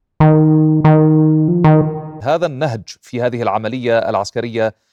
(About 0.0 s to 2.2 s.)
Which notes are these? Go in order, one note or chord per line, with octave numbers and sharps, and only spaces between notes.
D#3
D#3
F3
D#3